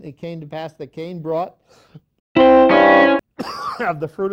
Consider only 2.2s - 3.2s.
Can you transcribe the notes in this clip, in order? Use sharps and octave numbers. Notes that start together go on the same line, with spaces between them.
C4 E4 C5
G2 C#4